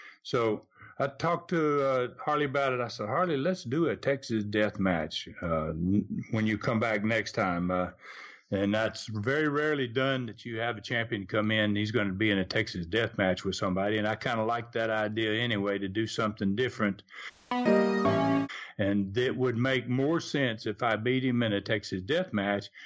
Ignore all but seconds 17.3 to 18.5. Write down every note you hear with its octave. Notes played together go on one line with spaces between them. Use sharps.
B3
G3 A#3 D#5
A1 C#4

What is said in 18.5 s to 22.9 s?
And it would make more sense if I beat him in a Texas death match